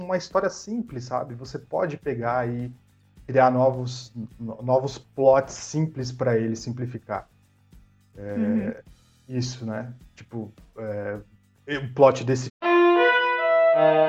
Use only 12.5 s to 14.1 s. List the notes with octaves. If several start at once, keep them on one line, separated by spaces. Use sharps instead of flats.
F4
B4
E5
D#3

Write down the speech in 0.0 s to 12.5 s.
uma história simples, sabe? Você pode pegar e criar novos, no- novos plots simples pra ele simplificar. É, Uhum. Isso, né? Tipo, é, o plot desse